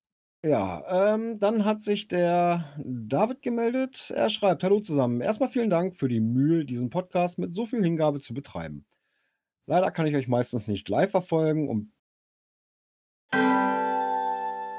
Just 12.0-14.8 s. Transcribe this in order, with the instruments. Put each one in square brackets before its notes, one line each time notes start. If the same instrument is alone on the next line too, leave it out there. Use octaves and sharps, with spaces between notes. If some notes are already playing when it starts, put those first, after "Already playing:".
[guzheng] G3 B4 C6 [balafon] C4 A4 [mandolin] G5 [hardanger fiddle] A5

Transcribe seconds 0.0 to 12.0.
Ja, ähm, dann hat sich der David gemeldet. Er schreibt: Hallo zusammen. Erstmal vielen Dank für die Mühe, diesen Podcast mit so viel Hingabe zu betreiben. Leider kann ich euch meistens nicht live verfolgen und